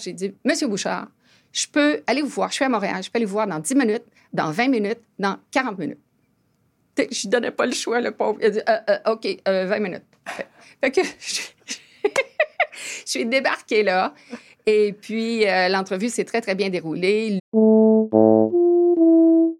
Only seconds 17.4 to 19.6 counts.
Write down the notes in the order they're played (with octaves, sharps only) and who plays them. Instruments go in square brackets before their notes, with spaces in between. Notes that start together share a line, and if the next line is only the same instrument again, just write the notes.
[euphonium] A3
A2
F4
E4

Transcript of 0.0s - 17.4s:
J'ai dit, Monsieur Bouchard, je peux aller vous voir. Je suis à Montréal. Je peux aller vous voir dans 10 minutes, dans 20 minutes, dans 40 minutes. Je ne donnais pas le choix, le pauvre. Il a dit, Euh, euh, OK, euh, 20 minutes. Fait, je, suis débarquée là. Et puis, euh, l'entrevue s'est très, très bien déroulée.